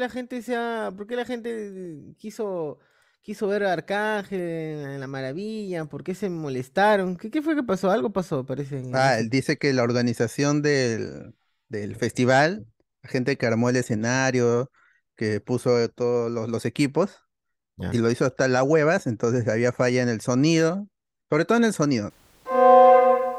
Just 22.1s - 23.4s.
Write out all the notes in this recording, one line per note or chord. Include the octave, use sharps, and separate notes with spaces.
B3 C5